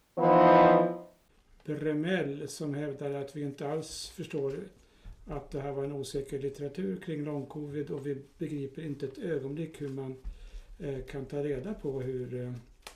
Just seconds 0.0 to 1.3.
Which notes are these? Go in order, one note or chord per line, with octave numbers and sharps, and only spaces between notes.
E3 F3 B3 D#4 C5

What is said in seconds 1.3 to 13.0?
Bremell som hävdar att vi inte alls förstår att det här var en osäker litteratur kring långcovid och vi begriper inte ett ögonblick hur man eh, kan ta reda på hur eh,